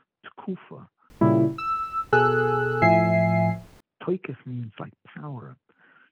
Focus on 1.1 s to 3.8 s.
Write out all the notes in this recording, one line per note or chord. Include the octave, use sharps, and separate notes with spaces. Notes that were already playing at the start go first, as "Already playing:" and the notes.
A#2 C#3 G3 E4
E6
B2 G#4 A4 G#5 E6 F#6
A2 F3 E5 G#5 C7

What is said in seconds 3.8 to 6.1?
toikef means like power